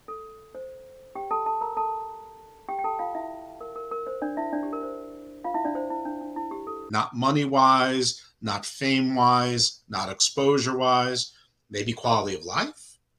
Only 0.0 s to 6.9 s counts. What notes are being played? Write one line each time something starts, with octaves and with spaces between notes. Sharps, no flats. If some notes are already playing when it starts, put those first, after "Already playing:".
A4
C5
G4 G5
A4 A5
A4 A5
A#4 A#5
A4 A5
G4 G5
G5
A4 A5
F4 F5
E4 E5
A#4
A#4
A#4
C5
D4 D5
E4 E5
D4 D5
G4
A#4
C5
F4 F5
E4 E5
D4 D5
C5
E4
D4
D4
E4
G4
A4